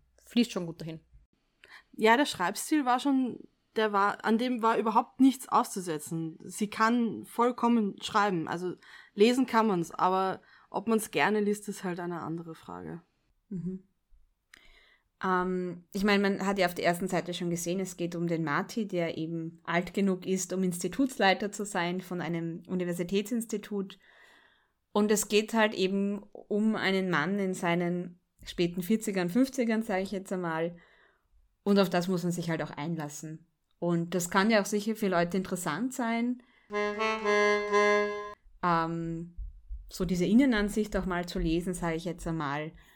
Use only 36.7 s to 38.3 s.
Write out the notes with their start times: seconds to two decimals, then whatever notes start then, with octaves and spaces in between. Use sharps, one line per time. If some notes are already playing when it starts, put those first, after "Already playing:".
36.72 G#3
36.96 A3
37.21 G#3
37.70 G#3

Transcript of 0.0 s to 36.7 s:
fließt schon gut dahin. Ja, der Schreibstil war schon der war, an dem war überhaupt nichts auszusetzen. Sie kann vollkommen schreiben. Also lesen kann man's, aber ob man's gerne liest, ist halt eine andere Frage. Mhm. Ähm, ich meine, man hat ja auf der ersten Seite schon gesehen, es geht um den Marty, der eben alt genug ist, um Institutsleiter zu sein von einem Universitätsinstitut. Und es geht halt eben um einen Mann in seinen späten 40ern, 50ern, sage ich jetzt einmal. Und auf das muss man sich halt auch einlassen. Und das kann ja auch sicher für Leute interessant sein,